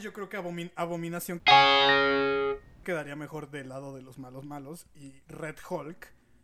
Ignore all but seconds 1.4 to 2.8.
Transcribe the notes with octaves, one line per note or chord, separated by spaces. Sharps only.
G#4 C#5 F#5 G#5
A#6